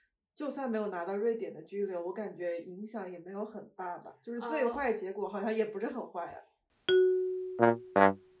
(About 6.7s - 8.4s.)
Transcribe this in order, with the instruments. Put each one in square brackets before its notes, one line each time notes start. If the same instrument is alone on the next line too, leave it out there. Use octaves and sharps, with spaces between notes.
[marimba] F#4
[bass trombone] A#2
G2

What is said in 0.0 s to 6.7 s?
就算没有拿到瑞典的居留，我感觉影响也没有很大吧。就是最坏结果好像也不是很坏啊。